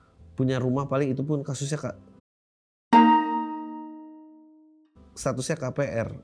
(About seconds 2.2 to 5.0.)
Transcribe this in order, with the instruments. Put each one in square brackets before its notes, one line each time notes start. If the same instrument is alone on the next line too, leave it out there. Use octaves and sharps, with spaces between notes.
[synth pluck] A#3 [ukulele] D#4 A#5